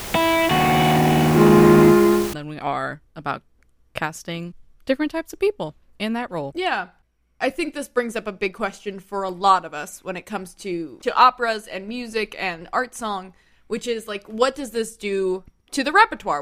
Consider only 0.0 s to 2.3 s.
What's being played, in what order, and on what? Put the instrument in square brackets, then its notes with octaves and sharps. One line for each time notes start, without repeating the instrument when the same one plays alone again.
[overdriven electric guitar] E4
D#2 F#4
[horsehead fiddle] G#3 F4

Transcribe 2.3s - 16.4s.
than we are about casting different types of people in that role. Yeah. I think this brings up a big question for a lot of us when it comes to to operas and music and art song, which is like what does this do to the repertoire?